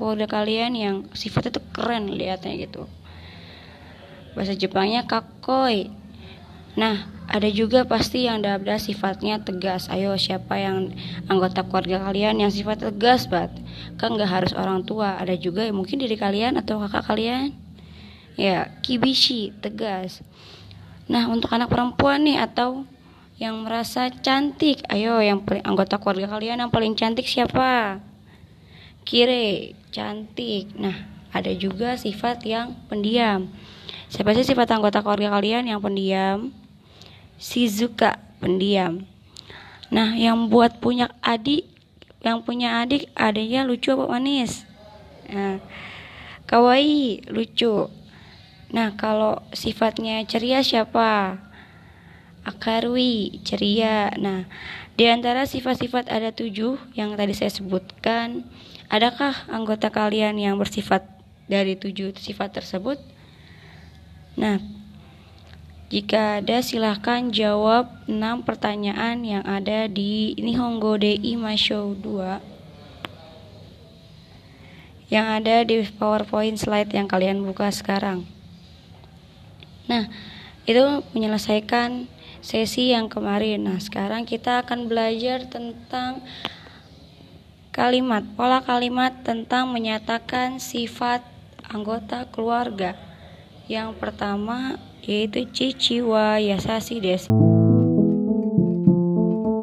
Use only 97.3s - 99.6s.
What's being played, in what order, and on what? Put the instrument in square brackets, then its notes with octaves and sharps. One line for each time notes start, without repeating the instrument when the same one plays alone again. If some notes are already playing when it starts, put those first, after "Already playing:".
Already playing: [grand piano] A2
E3
B3
G#3
A3
F3
F3
A3
A3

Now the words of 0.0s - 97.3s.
keluarga kalian yang sifatnya tuh keren lihatnya gitu? Bahasa Jepangnya kakoi. Nah, ada juga pasti yang ada sifatnya tegas. Ayo, siapa yang anggota keluarga kalian yang sifat tegas banget? Kan nggak harus orang tua. Ada juga yang mungkin diri kalian atau kakak kalian. Ya, kibishi, tegas. Nah, untuk anak perempuan nih atau yang merasa cantik. Ayo, yang paling anggota keluarga kalian yang paling cantik siapa? Kire, cantik. Nah, ada juga sifat yang pendiam. Siapa sih sifat anggota keluarga kalian yang pendiam? Shizuka, pendiam. Nah, yang buat punya adik, yang punya adik adanya lucu apa manis? Nah, kawaii, lucu. Nah, kalau sifatnya ceria siapa? akarwi, ceria. Nah, di antara sifat-sifat ada tujuh yang tadi saya sebutkan, adakah anggota kalian yang bersifat dari tujuh sifat tersebut? Nah, jika ada silahkan jawab enam pertanyaan yang ada di Nihongo Dei Masho 2 yang ada di PowerPoint slide yang kalian buka sekarang. Nah, itu menyelesaikan sesi yang kemarin. Nah, sekarang kita akan belajar tentang kalimat, pola kalimat tentang menyatakan sifat anggota keluarga. Yang pertama yaitu ciciwa yasasi des,